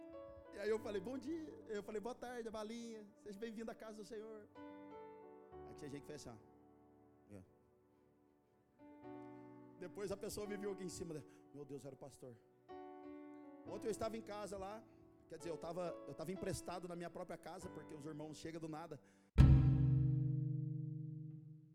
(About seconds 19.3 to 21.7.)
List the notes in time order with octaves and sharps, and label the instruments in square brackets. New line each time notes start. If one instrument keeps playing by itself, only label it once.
[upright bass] C3 D#3